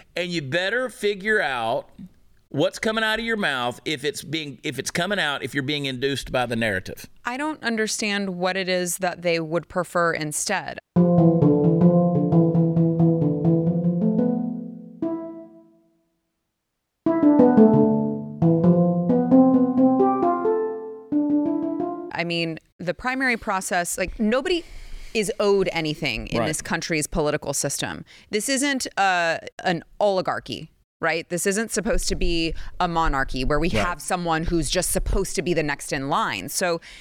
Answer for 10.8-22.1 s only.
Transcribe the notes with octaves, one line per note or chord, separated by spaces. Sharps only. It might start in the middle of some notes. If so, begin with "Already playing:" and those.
F3
E3
D3
E3
F3
D3
E3
E3
E3
E3
D3
E3
F3
F3
A3
B3
E4
E4
D4
B3
A3
D3
E3
F3
B3
C4
B3
C4
G4
F4
A4
D4
D4
E4
E4
F4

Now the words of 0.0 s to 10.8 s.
and you better figure out what's coming out of your mouth if it's being if it's coming out if you're being induced by the narrative. I don't understand what it is that they would prefer instead.